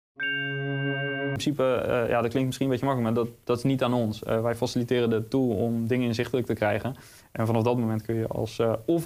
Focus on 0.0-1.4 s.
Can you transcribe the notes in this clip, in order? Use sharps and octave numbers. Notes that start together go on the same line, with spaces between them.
C#3 G6 C#7 F7